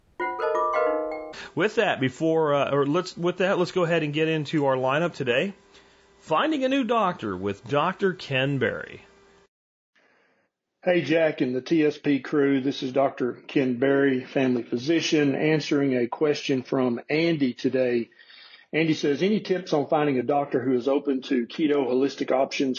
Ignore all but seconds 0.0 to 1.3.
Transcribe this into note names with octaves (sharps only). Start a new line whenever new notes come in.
F4 C5 F#5
A4 A#4 C5 D#5 A5
F4 D6
A#4 B4 D#5 F5 G5 C6
D#4 A#4
G5